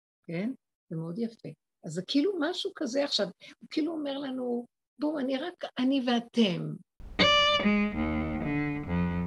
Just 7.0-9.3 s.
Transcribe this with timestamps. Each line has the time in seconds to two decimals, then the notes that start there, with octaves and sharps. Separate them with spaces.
7.18 D5
7.62 G#3
7.95 D#2
8.44 D3
8.87 F2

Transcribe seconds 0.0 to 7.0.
כן? זה מאוד יפה. אז זה כאילו משהו כזה עכשיו, הוא כאילו אומר לנו, בואו, אני רק, אני ואתם,